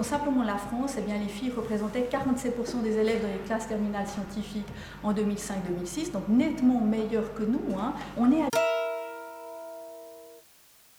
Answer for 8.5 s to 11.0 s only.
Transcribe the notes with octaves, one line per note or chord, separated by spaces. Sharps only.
E4 A#4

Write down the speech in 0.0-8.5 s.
simplement la France, eh les filles représentaient 47% des élèves dans les classes terminales scientifiques en 2005-2006, donc nettement meilleurs que nous. Hein. On est à